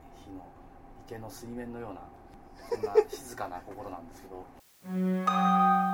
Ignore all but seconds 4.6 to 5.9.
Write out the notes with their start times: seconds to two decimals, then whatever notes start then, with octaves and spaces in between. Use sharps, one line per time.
4.85 F#3
5.27 F#5 G5 D#6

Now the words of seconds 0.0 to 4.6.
日の池の水面のようなそんな 静かな心なんですけど